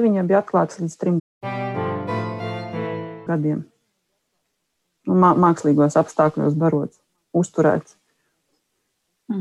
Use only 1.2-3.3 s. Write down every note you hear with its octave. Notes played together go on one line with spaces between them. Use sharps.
B2 G3 G4
G2 D3 F3 A3
A2 F3 A3 B4
A2 F3 A3 F5
A2 E3 A3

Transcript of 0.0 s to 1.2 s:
viņam bija atklāts līdz trim